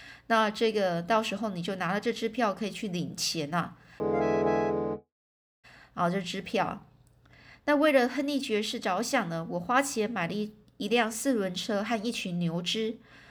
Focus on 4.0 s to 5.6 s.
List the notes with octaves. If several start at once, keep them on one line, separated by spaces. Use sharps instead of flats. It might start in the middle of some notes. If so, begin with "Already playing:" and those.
Already playing: E2 D3 G#3
F5
E5 G#5
E5 G#5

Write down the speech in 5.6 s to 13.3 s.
啊，这支票。那为了亨利爵士着想呢，我花钱买了一一辆四轮车和一群牛只，